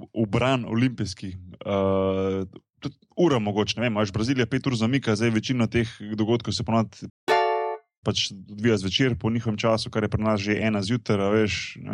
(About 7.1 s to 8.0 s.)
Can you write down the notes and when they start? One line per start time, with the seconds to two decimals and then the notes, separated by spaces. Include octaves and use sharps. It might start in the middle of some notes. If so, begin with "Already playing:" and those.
7.28 F#4 A4 D5 F5